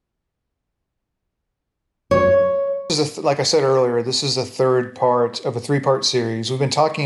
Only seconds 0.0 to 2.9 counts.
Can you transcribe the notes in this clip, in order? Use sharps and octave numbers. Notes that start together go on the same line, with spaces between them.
C#5